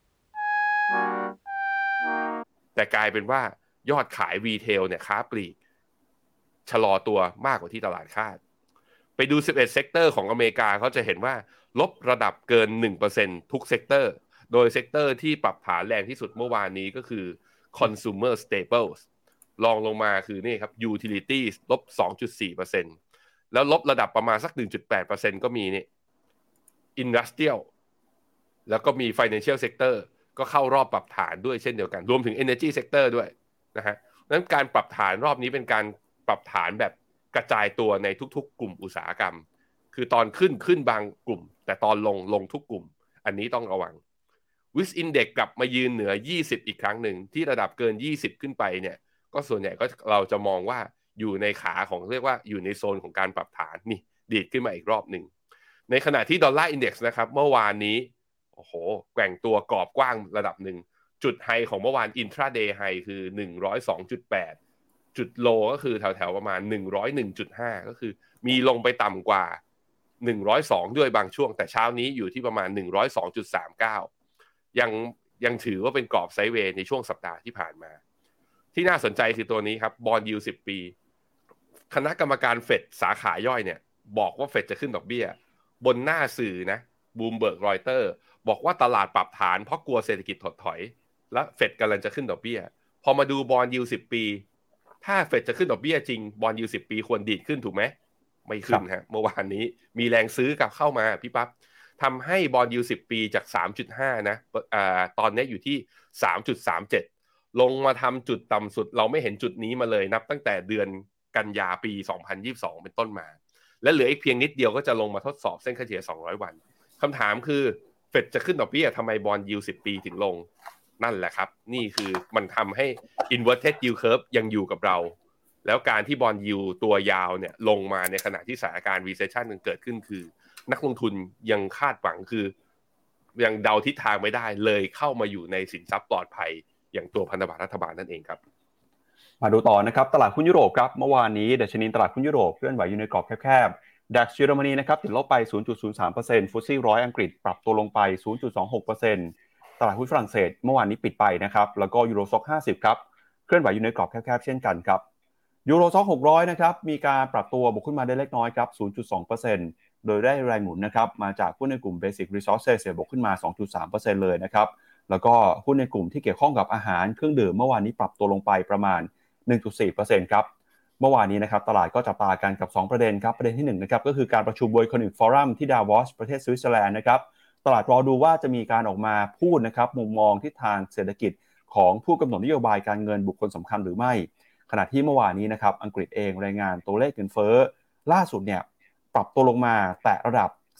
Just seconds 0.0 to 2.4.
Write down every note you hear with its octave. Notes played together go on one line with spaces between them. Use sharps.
G#5
G3 A#3 D4 F#4
G5
A#3 D#4 F#4